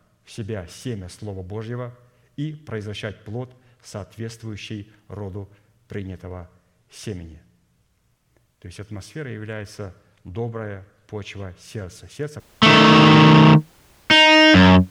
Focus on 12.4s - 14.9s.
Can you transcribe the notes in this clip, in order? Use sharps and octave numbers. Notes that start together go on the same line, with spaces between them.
D#3 A3
D#4
F#2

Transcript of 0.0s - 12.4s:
в себя семя Слова Божьего и произвращать плод, соответствующий роду принятого семени. То есть атмосфера является добрая почва сердца. Сердце,